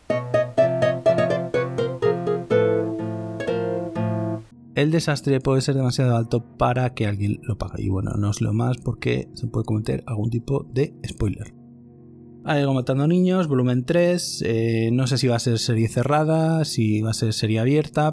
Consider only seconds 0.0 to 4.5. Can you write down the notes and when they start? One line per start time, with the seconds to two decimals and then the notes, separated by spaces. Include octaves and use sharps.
0.09 B2 C#5 D#5
0.34 C#5 D#5
0.57 C3 D5 E5
0.62 F3
0.82 C#5 D#5
1.06 C3 F3 D5 E5
1.18 C#5 D#5
1.30 C5 D5
1.54 C3 F3 B4 C#5
1.78 A#4 C5
2.02 C3 G#4 A#4
2.05 F3
2.27 G#4 A#4
2.50 A2 F3 A4 B4
2.99 A2 F3
3.40 C#5
3.47 A2 F3 A#4 C5
3.95 A2 F3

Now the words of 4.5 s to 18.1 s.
el desastre puede ser demasiado alto para que alguien lo pague. Y bueno, no os leo más porque se puede cometer algún tipo de spoiler. Algo matando niños, volumen 3. Eh, no sé si va a ser serie cerrada, si va a ser serie abierta,